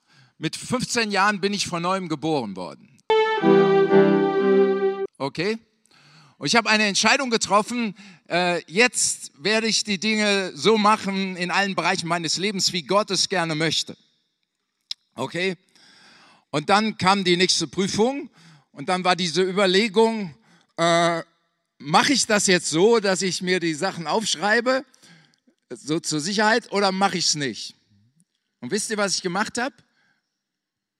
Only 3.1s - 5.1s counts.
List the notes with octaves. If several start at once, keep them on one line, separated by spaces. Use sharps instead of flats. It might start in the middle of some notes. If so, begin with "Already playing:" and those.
Already playing: A4
E3 G3 B3 G4
E3 G3 D4 G4
G3 C4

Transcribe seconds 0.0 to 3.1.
Mit 15 Jahren bin ich von neuem geboren worden.